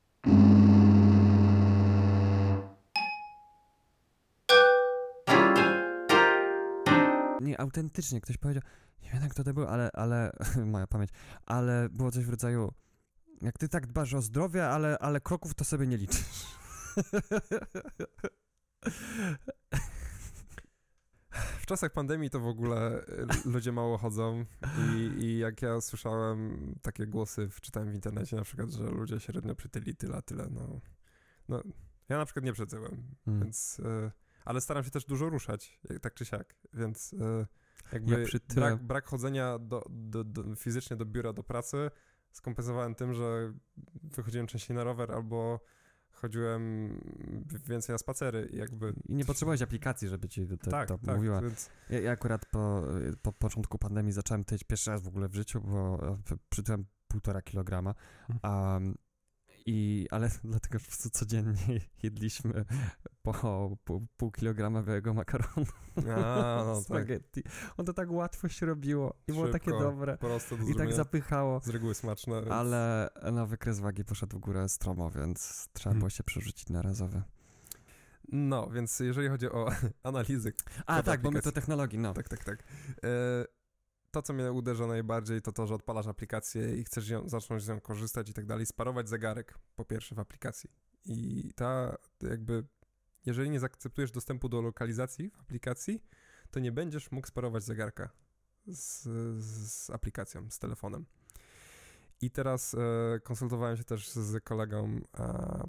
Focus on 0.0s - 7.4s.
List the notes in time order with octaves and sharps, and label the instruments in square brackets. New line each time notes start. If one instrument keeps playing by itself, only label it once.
[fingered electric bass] G2 G#3 C4 C#4
[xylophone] G#5
B4 G5 D6 F#6 G6
[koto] G3 A#3 C#4 E4 F4 G#4
C5 F5 G#5
F4 G4 A#4 C5 D#5 A#5
C4 D4 D#4 D#5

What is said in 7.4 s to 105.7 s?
nie, autentycznie, ktoś powiedział, nie wiem jak to było, ale, ale, moja pamięć, ale było coś w rodzaju, jak ty tak dbasz o zdrowie, ale, ale kroków to sobie nie liczysz. W czasach pandemii to w ogóle y, ludzie mało chodzą i, i jak ja słyszałem takie głosy, czytałem w internecie na przykład, że ludzie średnio przytyli tyle, tyle, no, no ja na przykład nie przytyłem, Hmm. więc, y, ale staram się też dużo ruszać, jak- tak czy siak, więc y, jakby Ja przytyłem. brak, brak chodzenia do, do, do, fizycznie do biura, do pracy skompensowałem tym, że wychodziłem częściej na rower albo chodziłem więcej na spacery i jakby I nie potrzebowałeś aplikacji, żeby ci to, tak, to tak, mówiła. więc Ja, ja akurat po, po początku pandemii zacząłem tyć pierwszy raz w ogóle w życiu, bo e, przytyłem półtora kilograma. Um, i, ale dlatego, że po prostu codziennie jedliśmy po pół, pół kilograma białego makaronu A, no tak. spaghetti. On to tak łatwo się robiło i było takie Szybko, dobre. Do I tak zapychało. Z reguły smaczne. Więc... Ale na wykres wagi poszedł w górę stromo, więc trzeba Mhm. było się przerzucić na razowe. No, więc jeżeli chodzi o analizy. A tak, bo my to aplikacji. technologii, no. Tak, tak, tak. E, to, co mnie uderza najbardziej, to to, że odpalasz aplikację i chcesz ją, zacząć z nią korzystać i tak dalej. Sparować zegarek, po pierwsze, w aplikacji. I ta, jakby, jeżeli nie zaakceptujesz dostępu do lokalizacji w aplikacji, to nie będziesz mógł sparować zegarka z, z aplikacją, z telefonem. I teraz e, konsultowałem się też z kolegą, e,